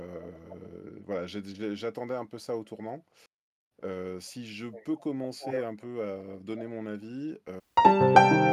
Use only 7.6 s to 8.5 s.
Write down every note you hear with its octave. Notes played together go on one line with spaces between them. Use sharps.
A#5
G3 A5
C3
G3 G5
D#3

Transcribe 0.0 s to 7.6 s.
Voilà, j'attendais un peu ça au tournant. Si je peux commencer un peu à donner mon avis,